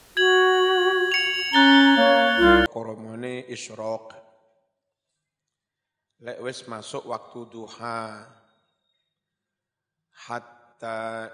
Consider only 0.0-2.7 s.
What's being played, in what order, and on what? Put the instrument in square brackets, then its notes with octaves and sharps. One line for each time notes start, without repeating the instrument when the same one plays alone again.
[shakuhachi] F#4 [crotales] G#6 F#7
[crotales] C#7 F7
[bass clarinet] C#4 [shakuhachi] A#5 [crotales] F#6 A6 G7
[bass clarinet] A#3 [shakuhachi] C#5
[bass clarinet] C2 [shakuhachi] F4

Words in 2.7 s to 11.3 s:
karamane isyraq. Lek wis masuk waktu duha. Hatta